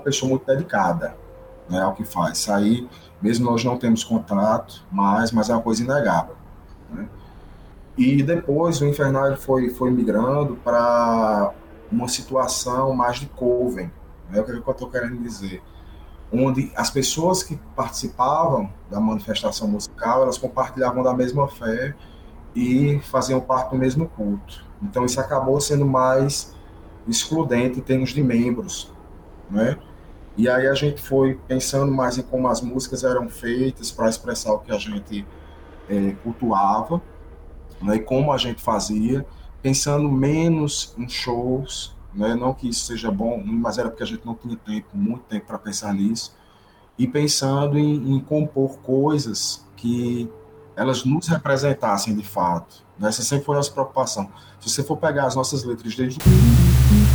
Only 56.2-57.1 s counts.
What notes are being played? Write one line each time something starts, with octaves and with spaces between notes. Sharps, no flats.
C#2 B2 F#3
A#3
F3
G#3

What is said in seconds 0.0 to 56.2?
pessoa muito dedicada né, ao que faz. Aí, mesmo nós não temos contrato, mas, mas é uma coisa inegável. Né? E depois o Infernal foi, foi migrando para uma situação mais de coven, né, o que, é eu estou querendo dizer? Onde as pessoas que participavam da manifestação musical, elas compartilhavam da mesma fé e faziam parte do mesmo culto. Então isso acabou sendo mais excludente em termos de membros, né? E aí a gente foi pensando mais em como as músicas eram feitas para expressar o que a gente é, cultuava, né? E como a gente fazia, pensando menos em shows, né? Não que isso seja bom, mas era porque a gente não tinha tempo, muito tempo para pensar nisso, e pensando em, em compor coisas que elas nos representassem de fato. Né? Essa sempre foi a nossa preocupação. Se você for pegar as nossas letras desde